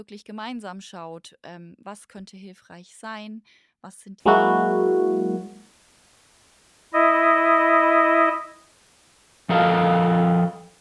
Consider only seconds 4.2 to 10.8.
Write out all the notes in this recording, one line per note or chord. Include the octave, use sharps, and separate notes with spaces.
F#3 G#3 A#3 E4 F#4
E4 D#5
F3 A4 A#4 D#5 F5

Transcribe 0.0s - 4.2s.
wirklich gemeinsam schaut, ähm, was könnte hilfreich sein, was sind